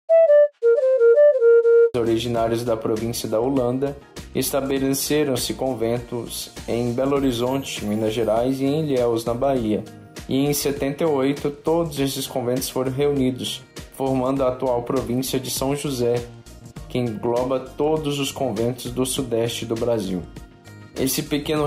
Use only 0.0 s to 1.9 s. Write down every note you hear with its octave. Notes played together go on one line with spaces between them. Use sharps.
E5
D5
A#4
D5
C5
A#4
D5
C5
A#4
A#4